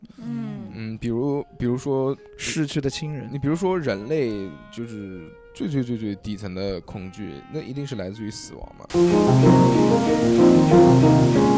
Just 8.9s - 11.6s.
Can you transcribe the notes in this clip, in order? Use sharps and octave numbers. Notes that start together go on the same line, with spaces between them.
F3
G#3 D#4
C3
F#3 C4 D#4 A#4
A#2
G#3 D#4
A#3
D#4 A#4
A#2
F3 C4 D#4
D#3
F#3 C4 F4 A#4
C3
D#3 A#3 D#4
A#2
G#3 C#4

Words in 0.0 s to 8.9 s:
嗯嗯，比如比如说逝去的亲人你，比如说人类就是最最最最底层的恐惧，那一定是来自于死亡嘛。